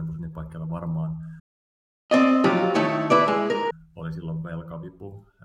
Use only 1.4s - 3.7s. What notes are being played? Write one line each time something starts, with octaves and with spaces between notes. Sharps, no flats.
C4 D5 D#5
F3 F#3 F4 G4
D#3 A3 E4 A4 C#5
E4 B4 D5
G#3
A#4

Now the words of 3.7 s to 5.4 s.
oli silloin velkavipu.